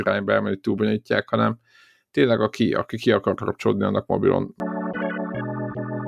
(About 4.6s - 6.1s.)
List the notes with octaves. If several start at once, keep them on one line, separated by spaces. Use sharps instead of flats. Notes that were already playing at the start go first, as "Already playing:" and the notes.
Already playing: F#3 A3 D4
F#3 A3 D4 B4
C#5
B4
B2 G#3 D4 C#5
B2 G#3 D4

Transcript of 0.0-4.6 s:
irányba elmenni, hogy túlbonyolítják, hanem tényleg aki, aki ki akar kapcsolódni, annak mobilon